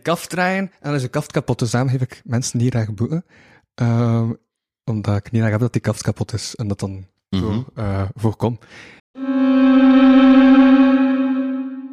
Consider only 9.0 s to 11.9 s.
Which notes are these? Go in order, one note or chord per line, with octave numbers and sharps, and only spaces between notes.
C4 C#4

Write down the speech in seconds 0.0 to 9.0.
kaft draaien. En dan is de kaft kapot. Dus daarom geef ik mensen niet graag boeken. Ehm, omdat ik niet graag heb dat die kaft kapot is. En dat dan zo eh, voorkomt.